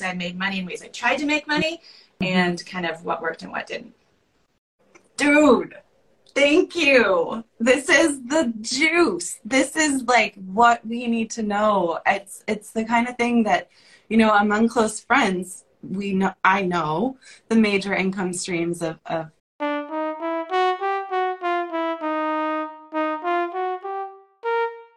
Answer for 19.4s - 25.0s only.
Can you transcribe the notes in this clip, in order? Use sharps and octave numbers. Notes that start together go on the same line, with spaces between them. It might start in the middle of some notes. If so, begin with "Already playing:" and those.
D4
D#4
E4
F#4
G4
F#4
F4
E4
D#4
D#4
F4
F#4
G4
A#4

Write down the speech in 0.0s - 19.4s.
I made money and ways I tried to make money and kind of what worked and what didn't. Dude, thank you. This is the juice. This is like what we need to know. It's it's the kind of thing that, you know, among close friends, we know I know the major income streams of, of,